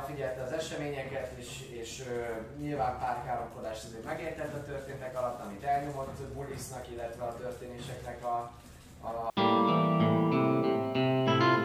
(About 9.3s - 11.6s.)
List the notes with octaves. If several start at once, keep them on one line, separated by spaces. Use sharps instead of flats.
A2 G3 A#3
E3
A2
C3
C3
C3
A2 E4
F4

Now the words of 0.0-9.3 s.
figyelte az eseményeket, és, és ö, nyilván pár káromkodást azért megértett a történtek alatt, amit elnyomott Bullisnak, illetve a történéseknek a, a,